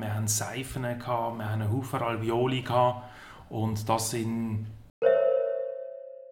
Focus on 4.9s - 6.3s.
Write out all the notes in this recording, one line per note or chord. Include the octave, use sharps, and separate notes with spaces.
A#4 C5 C#5 E5